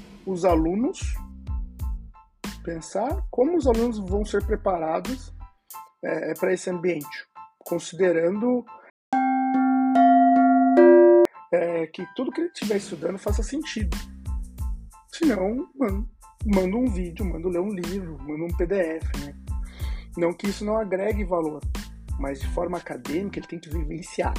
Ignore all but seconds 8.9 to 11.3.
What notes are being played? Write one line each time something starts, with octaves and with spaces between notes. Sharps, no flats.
C4 G5
C4
C4 F5
C4
F4 D5